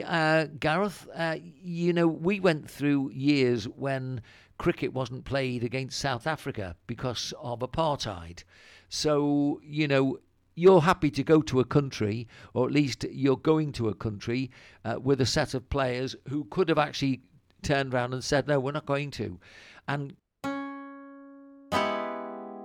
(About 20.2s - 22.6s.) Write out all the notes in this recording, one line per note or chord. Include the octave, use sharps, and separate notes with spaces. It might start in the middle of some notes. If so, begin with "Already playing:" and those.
C#4
G#3 B3 E4 G4 F#5